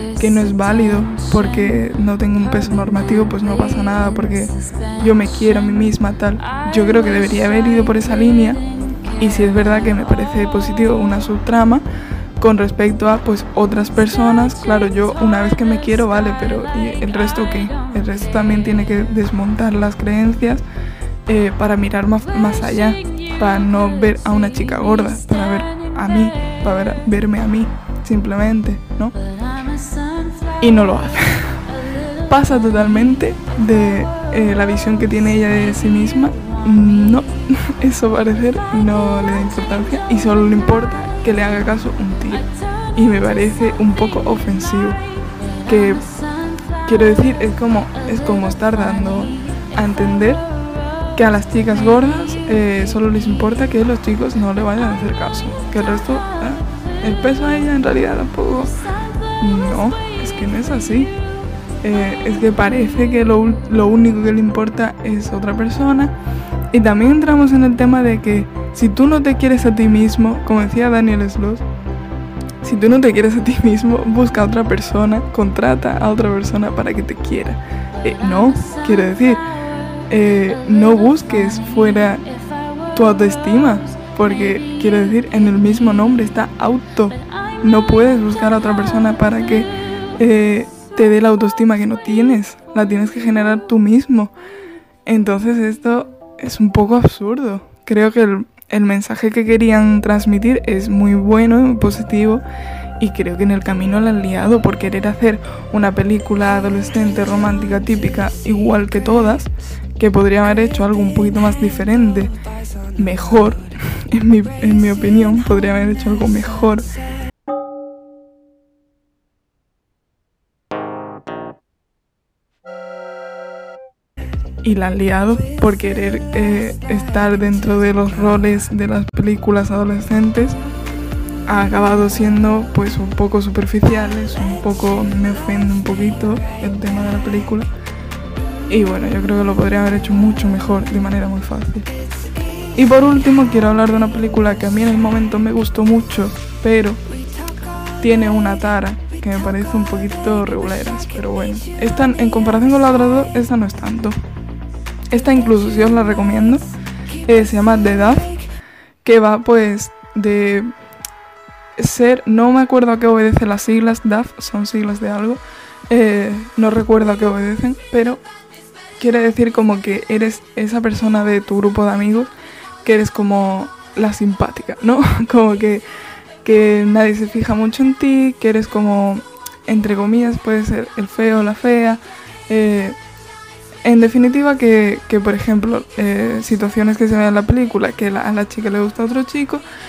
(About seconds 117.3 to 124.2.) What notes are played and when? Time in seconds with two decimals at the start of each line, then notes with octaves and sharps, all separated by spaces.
117.48 D4 C#5 G5 D#6 E6
120.71 G#2 C3 D#3
121.27 A#1 D#3
122.66 F#3 C5 E5 G5 F6